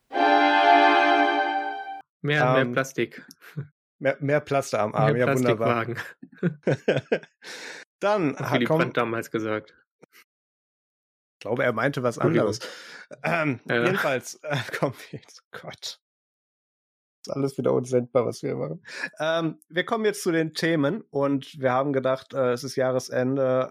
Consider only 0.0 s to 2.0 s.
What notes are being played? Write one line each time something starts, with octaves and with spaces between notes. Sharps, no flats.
D4 F4 G#4 G5